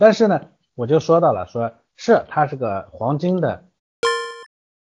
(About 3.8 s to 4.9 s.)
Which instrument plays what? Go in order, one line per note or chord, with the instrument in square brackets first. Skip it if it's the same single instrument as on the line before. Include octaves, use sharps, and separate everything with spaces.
[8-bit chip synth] A#4 C6 A6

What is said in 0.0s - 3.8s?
但是呢，我就说到了说。是，它是个黄金的